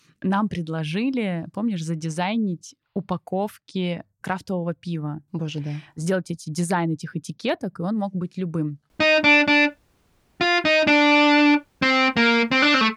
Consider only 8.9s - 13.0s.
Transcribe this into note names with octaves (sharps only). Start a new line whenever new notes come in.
D#4
D4
D4
F4
D#4
D4
C4
A#3
C4
D4
C4
A3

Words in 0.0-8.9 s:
нам предложили, помнишь, задизайнить упаковки крафтового пива. Боже, да. Сделать эти дизайн этих этикеток, и он мог быть любым.